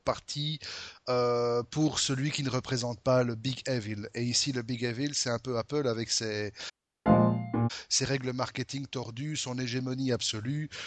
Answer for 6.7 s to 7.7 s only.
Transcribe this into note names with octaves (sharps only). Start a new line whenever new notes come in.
A#2 F3 G#3 F5
A#2